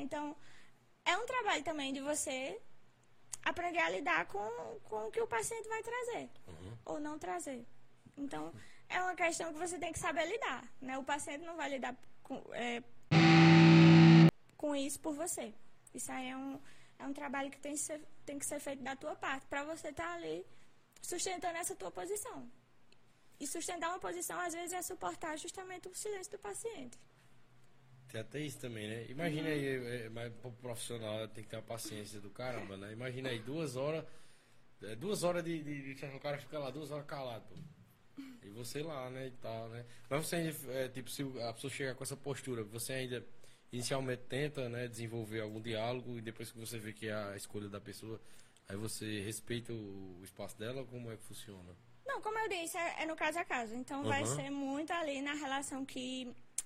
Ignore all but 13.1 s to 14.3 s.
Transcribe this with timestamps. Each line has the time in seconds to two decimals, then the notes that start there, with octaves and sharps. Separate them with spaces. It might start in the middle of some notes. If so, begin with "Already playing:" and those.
13.12 E3 G4